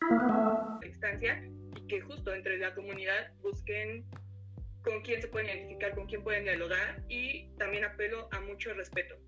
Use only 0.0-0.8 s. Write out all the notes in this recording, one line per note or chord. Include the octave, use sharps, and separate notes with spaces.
E4
A#3
B3
A3